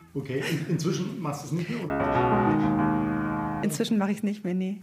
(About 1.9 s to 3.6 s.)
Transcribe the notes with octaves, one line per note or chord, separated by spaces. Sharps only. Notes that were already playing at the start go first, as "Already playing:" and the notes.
Already playing: C#2
B1
B2
G#3
D#3
D#2
D#2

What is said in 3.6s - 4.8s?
Inzwischen mache ich es nicht mehr, nee.